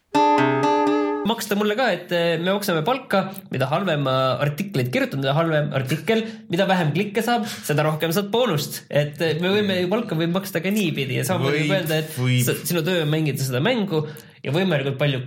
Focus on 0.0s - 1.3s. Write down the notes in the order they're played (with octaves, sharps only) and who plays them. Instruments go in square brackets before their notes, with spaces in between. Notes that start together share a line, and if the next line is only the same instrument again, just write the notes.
[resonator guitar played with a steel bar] D4 [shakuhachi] G#4
[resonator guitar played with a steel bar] C3
D4
D4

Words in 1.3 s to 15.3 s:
maksta mulle ka, et eh, me maksame palka, mida halvem artikleid kirjutan, mida halvem artikkel, mida vähem klikke saab, seda rohkem saad boonust. et eh, me võime ju palka võib maksta ka niipidi ja samamoodi võib öelda, et võib. sinu töö on mängida seda mängu ja võimalikult palju